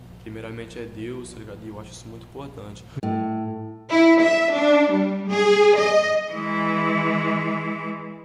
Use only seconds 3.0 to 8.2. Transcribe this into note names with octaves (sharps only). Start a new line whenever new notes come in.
A2
E4
E5
D4
G3
G#4
D#5
E3 G#3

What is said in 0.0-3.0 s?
primeiramente é Deus, tá ligado? E eu acho isso muito importante.